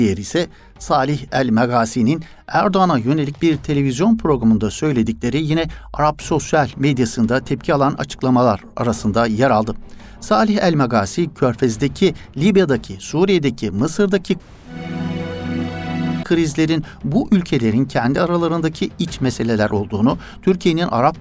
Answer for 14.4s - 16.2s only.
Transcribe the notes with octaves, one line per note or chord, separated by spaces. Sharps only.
F#2 E3 B3 F#5
E5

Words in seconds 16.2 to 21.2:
krizlerin bu ülkelerin kendi aralarındaki iç meseleler olduğunu, Türkiye'nin Arap